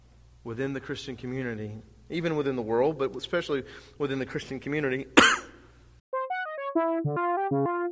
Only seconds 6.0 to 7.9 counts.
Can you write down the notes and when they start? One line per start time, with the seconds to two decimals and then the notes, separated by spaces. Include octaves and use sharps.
6.13 C5
6.30 F#5
6.45 D#5
6.58 C#5
6.75 E4
7.04 D3
7.17 F4
7.37 G4
7.51 C#3
7.66 F4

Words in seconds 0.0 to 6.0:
within the Christian community, even within the world, but especially within the Christian community.